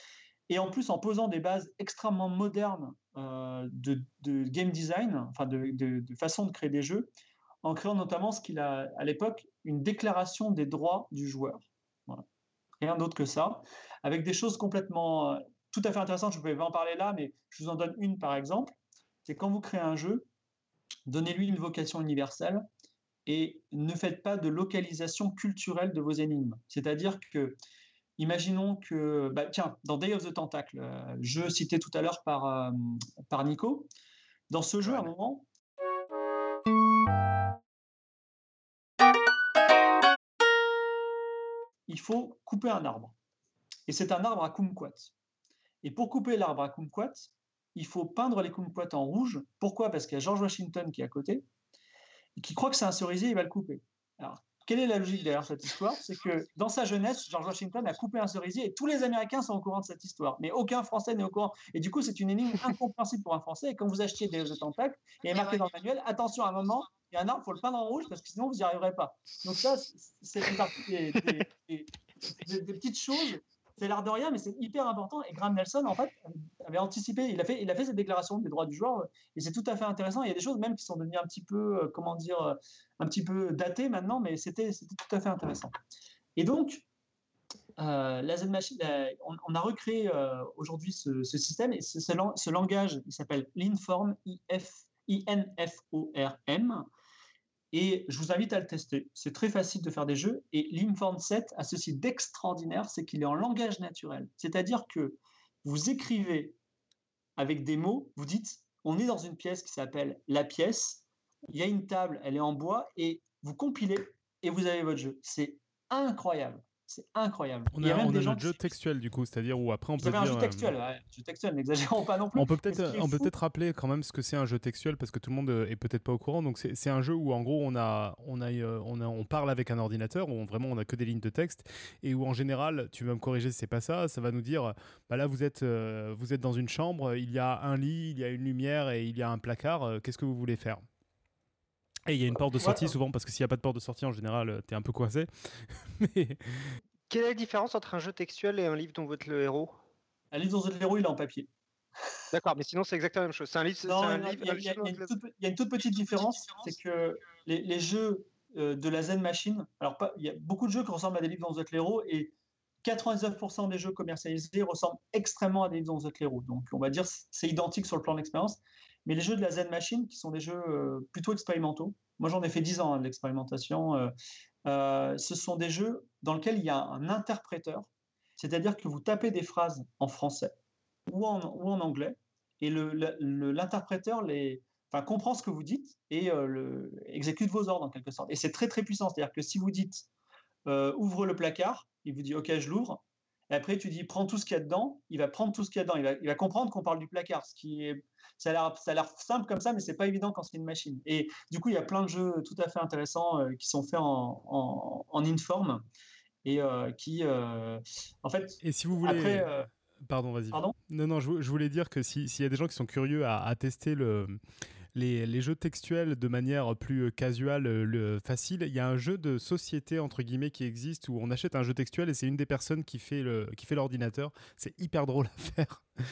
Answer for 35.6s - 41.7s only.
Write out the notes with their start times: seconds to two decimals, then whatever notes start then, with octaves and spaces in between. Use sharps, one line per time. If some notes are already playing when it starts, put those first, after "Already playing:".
35.79 F#4 C#5
36.12 D#4 G#4 C#5
36.66 A3 C#6
37.07 G2 A#3 E5 G5
38.99 B3 A#4 G5 D6
39.14 A#4
39.27 F#6
39.55 D#4 E5 G#5
39.68 D#4 F#4 A#4 C5
40.02 C#4 F#5 C#6 G6
40.40 A#4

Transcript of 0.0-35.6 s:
et en plus en posant des bases extrêmement modernes euh, de, game design, enfin de, façon de créer des jeux, en créant notamment ce qu'il a à l'époque une déclaration des droits du joueur. Rien d'autre que ça, avec des choses complètement euh, tout à fait intéressantes. Je ne pouvais pas en parler là, mais je vous en donne une par exemple. C'est quand vous créez un jeu, donnez-lui une vocation universelle et ne faites pas de localisation culturelle de vos énigmes. C'est-à-dire que Imaginons que, bah, tiens, dans Day of the Tentacle, euh, jeu cité tout à l'heure par, euh, par Nico, dans ce jeu, à un moment,